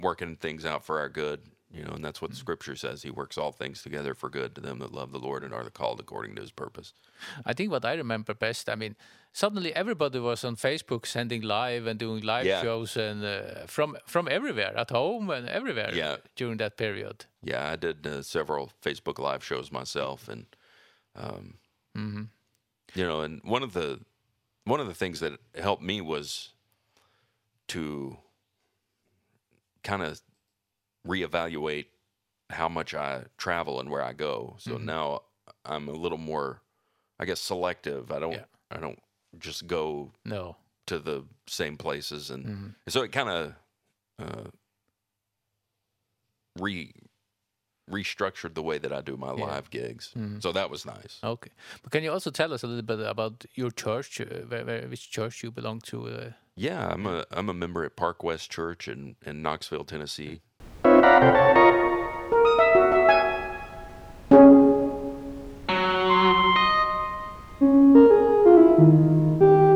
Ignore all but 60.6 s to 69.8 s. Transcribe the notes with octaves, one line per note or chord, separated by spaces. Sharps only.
C4 D#4 F4 B4 C#5 E5
D5 F5 F#5 A#5 B5
C3 A4 C5 G5
C#5 A5
F4 A#4 D#5 A#5 C#6
A#4
D#6
E5
F#4
E5
G#5
C#4 G#4
F#3
C6
D#5
C#4
A#4
G#4
F4
E4
D#3
G4